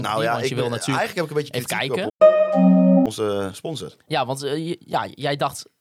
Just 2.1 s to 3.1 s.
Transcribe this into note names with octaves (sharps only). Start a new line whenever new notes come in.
D#5
F#3 C4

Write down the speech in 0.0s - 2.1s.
Nou ja, want je wil natuurlijk... eigenlijk heb ik een beetje even kritiek op kijken.